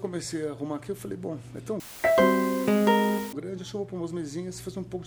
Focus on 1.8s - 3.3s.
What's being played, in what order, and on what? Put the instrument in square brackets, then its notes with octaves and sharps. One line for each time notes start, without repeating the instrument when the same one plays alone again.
[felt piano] E5 B6
[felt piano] G3 C4 F#4 [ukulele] C5
[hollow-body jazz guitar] G#3
[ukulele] A#4